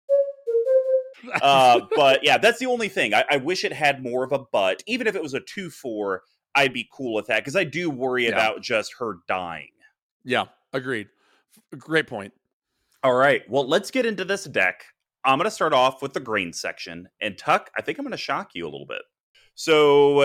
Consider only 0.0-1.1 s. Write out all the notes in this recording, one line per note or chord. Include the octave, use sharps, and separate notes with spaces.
C#5
A#4
C5
C5